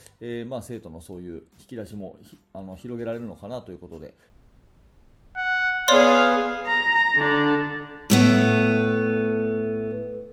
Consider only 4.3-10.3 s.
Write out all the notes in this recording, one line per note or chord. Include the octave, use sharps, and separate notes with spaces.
F#5
B3 G#4 C#5 D5 F5 C6
A#5
D3 D4
A2 A3 B3